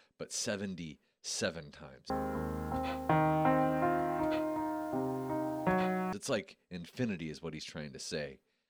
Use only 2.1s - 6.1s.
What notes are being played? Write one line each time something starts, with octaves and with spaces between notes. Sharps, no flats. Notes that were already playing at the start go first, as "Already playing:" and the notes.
Already playing: D#2 G#3 C4
D#2
C4
D#3
C4
F4
D#4
D#4
C3
D#4
F#3